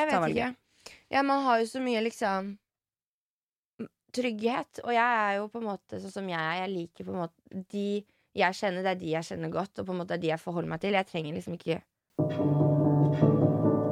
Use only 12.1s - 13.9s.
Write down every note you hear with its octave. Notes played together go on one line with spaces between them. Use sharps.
A1
G2 D3
A1
G2 D3
A1
A2 E3 A3 D4
A1
A2 E3 A3 D4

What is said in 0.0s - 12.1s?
Jeg vet ikke. Ja, man har jo så mye liksom trygghet, og jeg er jo på en måte sånn som jeg er. Jeg liker på en måte De jeg kjenner, det er de jeg kjenner godt, og på en måte er de jeg forholder meg til. Jeg trenger liksom ikke